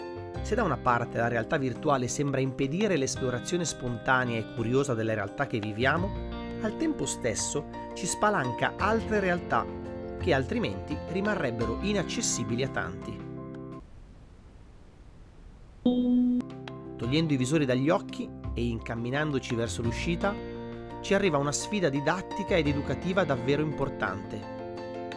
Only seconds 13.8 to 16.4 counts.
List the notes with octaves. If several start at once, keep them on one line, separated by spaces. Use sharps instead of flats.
B3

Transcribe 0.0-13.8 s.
Se da una parte la realtà virtuale sembra impedire l'esplorazione spontanea e curiosa della realtà che viviamo, al tempo stesso ci spalanca altre realtà che altrimenti rimarrebbero inaccessibili a tanti.